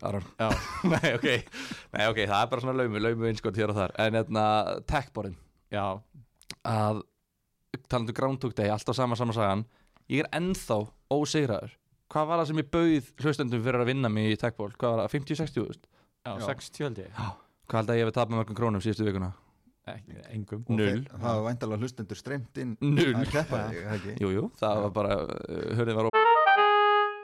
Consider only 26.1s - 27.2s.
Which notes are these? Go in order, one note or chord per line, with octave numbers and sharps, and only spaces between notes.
A4
A#4
D#5
G5
G#4